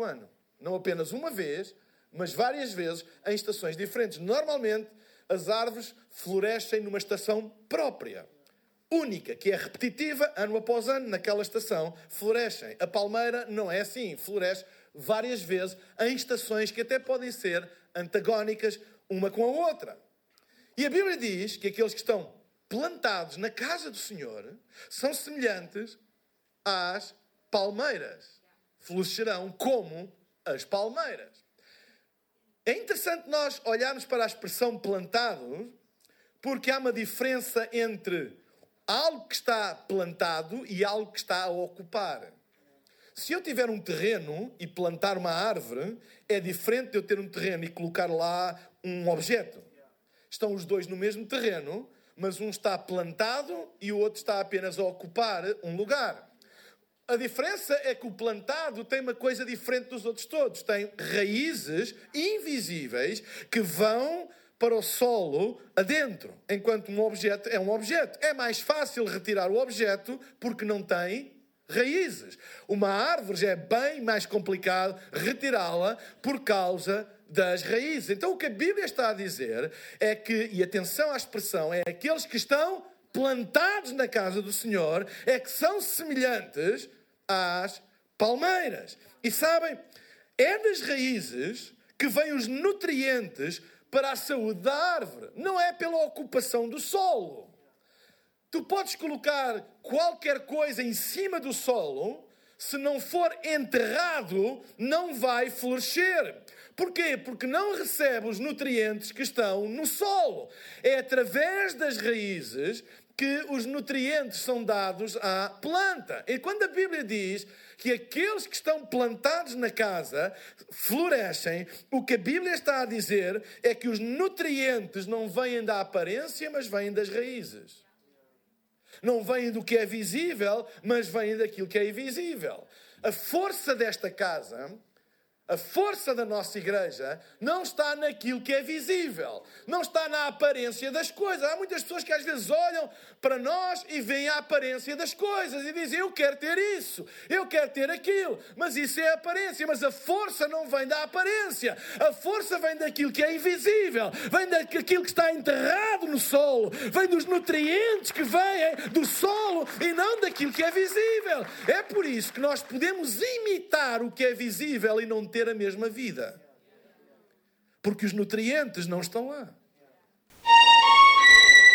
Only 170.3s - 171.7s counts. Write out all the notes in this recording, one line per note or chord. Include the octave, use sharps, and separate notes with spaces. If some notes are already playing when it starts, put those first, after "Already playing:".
A#5
C#6
B6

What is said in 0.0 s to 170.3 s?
ano. Não apenas uma vez, mas várias vezes em estações diferentes. Normalmente, as árvores florescem numa estação própria, única, que é repetitiva, ano após ano, naquela estação, florescem. A palmeira não é assim, floresce várias vezes em estações que até podem ser antagónicas uma com a outra. E a Bíblia diz que aqueles que estão plantados na casa do Senhor são semelhantes às palmeiras. Florescerão como as palmeiras. É interessante nós olharmos para a expressão plantado, porque há uma diferença entre algo que está plantado e algo que está a ocupar. Se eu tiver um terreno e plantar uma árvore, é diferente de eu ter um terreno e colocar lá um objeto. Estão os dois no mesmo terreno, mas um está plantado e o outro está apenas a ocupar um lugar. A diferença é que o plantado tem uma coisa diferente dos outros todos. Tem raízes invisíveis que vão para o solo adentro, enquanto um objeto é um objeto. É mais fácil retirar o objeto porque não tem raízes. Uma árvore é bem mais complicado retirá-la por causa das raízes. Então o que a Bíblia está a dizer é que, e atenção à expressão, é aqueles que estão plantados na casa do Senhor é que são semelhantes às palmeiras. E sabem, é das raízes que vêm os nutrientes para a saúde da árvore, não é pela ocupação do solo. Tu podes colocar qualquer coisa em cima do solo, se não for enterrado, não vai florescer. Porquê? Porque não recebe os nutrientes que estão no solo. É através das raízes que os nutrientes são dados à planta. E quando a Bíblia diz que aqueles que estão plantados na casa florescem, o que a Bíblia está a dizer é que os nutrientes não vêm da aparência, mas vêm das raízes. Não vêm do que é visível, mas vêm daquilo que é invisível. A força desta casa A força da nossa igreja não está naquilo que é visível, não está na aparência das coisas. Há muitas pessoas que às vezes olham para nós e veem a aparência das coisas e dizem: Eu quero ter isso, eu quero ter aquilo, mas isso é aparência. Mas a força não vem da aparência, a força vem daquilo que é invisível, vem daquilo que está enterrado no solo, vem dos nutrientes que vêm do solo e não daquilo que é visível. É por isso que nós podemos imitar o que é visível e não ter ter a mesma vida. Porque os nutrientes não estão lá.